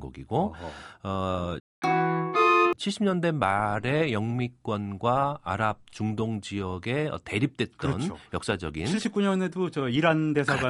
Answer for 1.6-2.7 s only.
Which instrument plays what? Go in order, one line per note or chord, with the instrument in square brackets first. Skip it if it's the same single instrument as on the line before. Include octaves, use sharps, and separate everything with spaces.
[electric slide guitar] E3 [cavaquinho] F#4
[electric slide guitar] F4 [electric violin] A4 [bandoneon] D#6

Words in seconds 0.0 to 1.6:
곡이고 어허. 어,